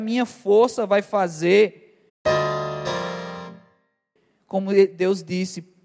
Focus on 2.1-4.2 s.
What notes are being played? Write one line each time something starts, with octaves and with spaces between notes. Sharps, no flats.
D2 D3 G3 D4 F4 D#5
F2 C3 G3 A#3 F4